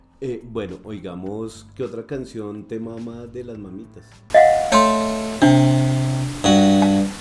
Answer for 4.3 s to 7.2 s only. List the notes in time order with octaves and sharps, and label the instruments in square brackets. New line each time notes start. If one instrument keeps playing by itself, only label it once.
[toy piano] D#5 F5 F#5
[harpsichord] A3 A4 [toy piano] C#5 C6
[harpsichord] C3 [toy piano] D4
[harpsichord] G2 F#4
[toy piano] A5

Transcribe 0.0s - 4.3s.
Eh, bueno, oigamos, ¿qué otra canción te mama de las mamitas?